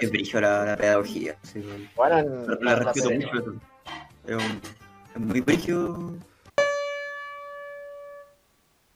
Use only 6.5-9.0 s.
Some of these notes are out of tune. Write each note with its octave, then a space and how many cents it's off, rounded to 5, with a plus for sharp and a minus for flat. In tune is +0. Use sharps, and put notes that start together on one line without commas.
D5 -45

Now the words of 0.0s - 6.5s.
Es brillo la, la pedagogía. sí, weón. Bueno, en, la, respeto la- mucho. eso. Es, un- es muy brillo